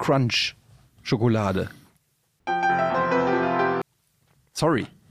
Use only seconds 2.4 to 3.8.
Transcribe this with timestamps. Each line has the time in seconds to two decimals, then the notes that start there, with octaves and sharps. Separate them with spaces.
2.47 F3 G5
2.63 G5
2.69 F1
2.79 E5
2.90 E2 C5
3.11 C3 B4
3.27 G4
3.32 F3
3.43 F4
3.54 F1
3.59 G4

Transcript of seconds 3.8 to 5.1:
Sorry.